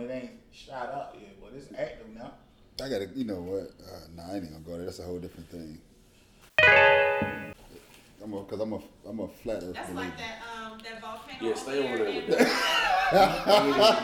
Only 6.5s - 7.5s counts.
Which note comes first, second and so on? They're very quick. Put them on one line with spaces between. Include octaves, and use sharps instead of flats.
D#5 B4 G#4 C#5 A5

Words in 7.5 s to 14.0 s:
I'm a, cause I'm a, I'm a flat earth That's believer. like that um that volcano. Yeah, stay over there with that.